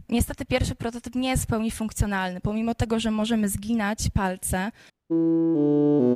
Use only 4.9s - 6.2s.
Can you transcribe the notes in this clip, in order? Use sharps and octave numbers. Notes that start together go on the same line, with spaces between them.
E3
D3
B2